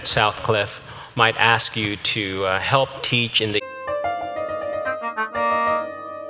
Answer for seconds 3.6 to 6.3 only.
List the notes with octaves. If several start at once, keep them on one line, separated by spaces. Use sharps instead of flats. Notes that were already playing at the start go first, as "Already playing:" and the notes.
Already playing: C5
D5
F5
F5
D#5
D#5
D5
D#5
C4 D#5
A#3
A3
A#3 D5
D#5
D#5